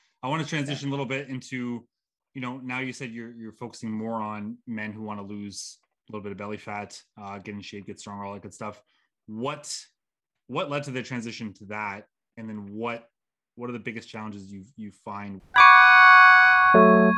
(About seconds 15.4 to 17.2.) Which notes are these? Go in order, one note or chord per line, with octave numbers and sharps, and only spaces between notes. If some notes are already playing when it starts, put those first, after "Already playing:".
F#5 B5 C#6 D6 G#6 C#7
F#3 A3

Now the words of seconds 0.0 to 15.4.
I want to transition a little bit into you know, now you said you're you're focusing more on men who want to lose a little bit of belly fat, uh, get in shape, get stronger, all that good stuff. What what led to the transition to that, and then what what are the biggest challenges you you find